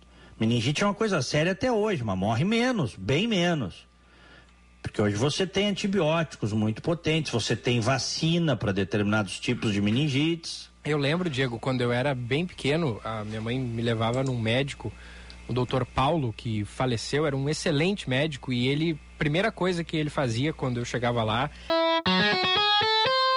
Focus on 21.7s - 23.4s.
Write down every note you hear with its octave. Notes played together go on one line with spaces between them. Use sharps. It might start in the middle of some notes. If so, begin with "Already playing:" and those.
Already playing: E4
F#3
G#3
F#4
F#4
G#4
A4
C5